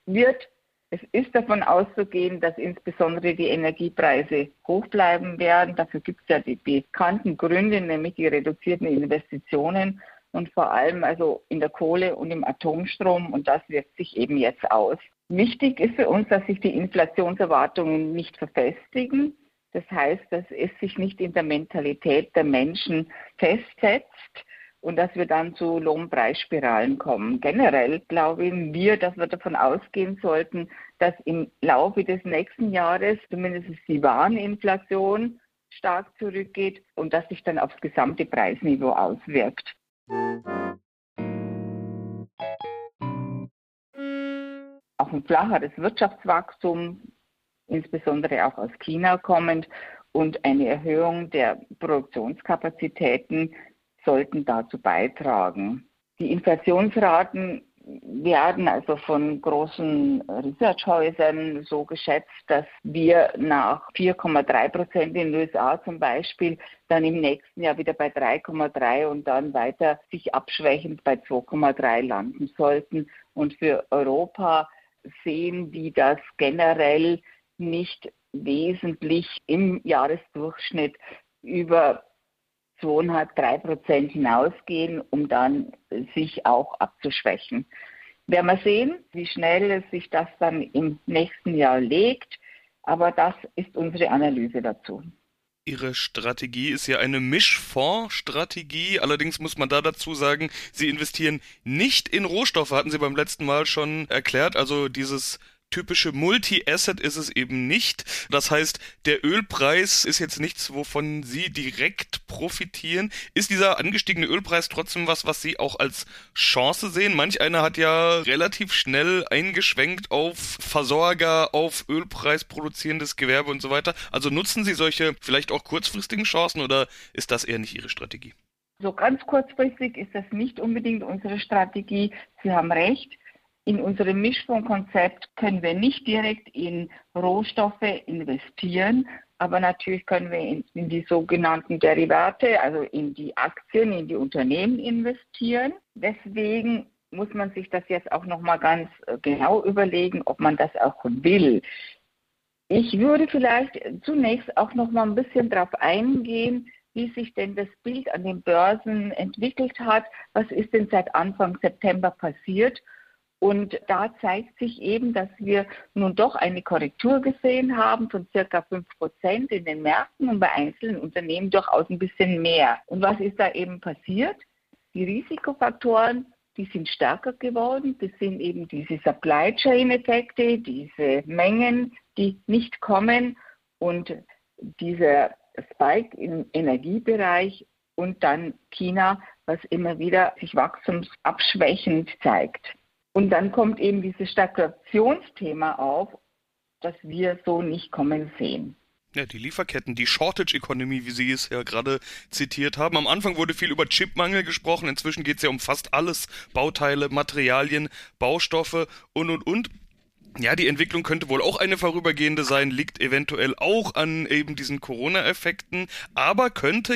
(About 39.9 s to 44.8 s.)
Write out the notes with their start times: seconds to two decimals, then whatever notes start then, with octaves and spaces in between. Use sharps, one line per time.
40.10 A#2 A#3 G4 A5
40.45 F#2 G3 A3 B3 F4 D#5
41.18 A2 F#3 A#3 D#4
42.40 C#5 E5 G#5
42.61 A#4 G#5
43.01 B1 C3 D4 B5
43.96 C#4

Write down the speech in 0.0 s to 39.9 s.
wird. Es ist davon auszugehen, dass insbesondere die Energiepreise hoch bleiben werden. Dafür gibt es ja die bekannten Gründe, nämlich die reduzierten Investitionen und vor allem also in der Kohle und im Atomstrom. Und das wirkt sich eben jetzt aus. Wichtig ist für uns, dass sich die Inflationserwartungen nicht verfestigen. Das heißt, dass es sich nicht in der Mentalität der Menschen festsetzt und dass wir dann zu Lohnpreisspiralen kommen. Generell glauben wir, dass wir davon ausgehen sollten, dass im Laufe des nächsten Jahres zumindest die Wareninflation stark zurückgeht und dass sich dann aufs gesamte Preisniveau auswirkt.